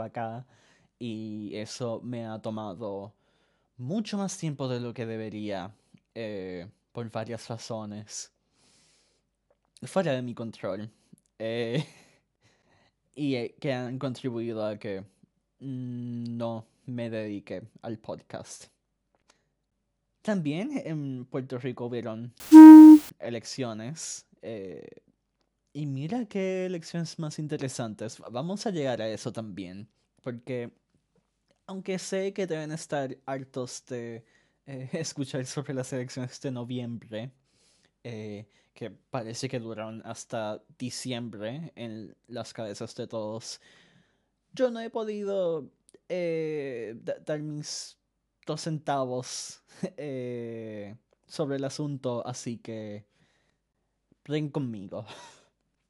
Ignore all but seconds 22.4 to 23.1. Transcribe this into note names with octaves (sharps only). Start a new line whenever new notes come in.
D#4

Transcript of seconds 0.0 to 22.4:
acá y eso me ha tomado mucho más tiempo de lo que debería eh, por varias razones fuera de mi control eh, y eh, que han contribuido a que no me dedique al podcast. También en Puerto Rico hubieron